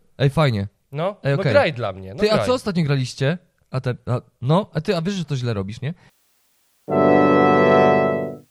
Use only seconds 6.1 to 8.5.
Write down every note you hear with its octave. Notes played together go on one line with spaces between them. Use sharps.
G2 A#2 D3 F#3 B3 E5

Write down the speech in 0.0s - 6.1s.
Ej, fajnie. No, Ej, no okej. graj dla mnie. No Ty, a graj. co ostatnio graliście? A te, a, no, a ty, a wiesz, że to źle robisz, nie?